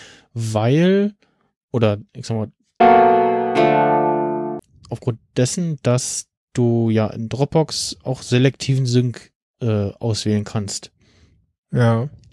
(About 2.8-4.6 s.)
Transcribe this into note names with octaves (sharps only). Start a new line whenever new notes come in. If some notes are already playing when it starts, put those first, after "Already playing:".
Already playing: B2 F#3 A#3 A4
D3 F3 A3 D4